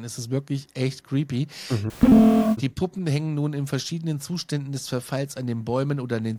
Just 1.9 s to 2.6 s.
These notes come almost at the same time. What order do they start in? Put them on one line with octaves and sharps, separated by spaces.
B3 C4 A3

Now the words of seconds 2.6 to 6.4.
Die Puppen hängen nun in verschiedenen Zuständen des Verfalls an den Bäumen oder an den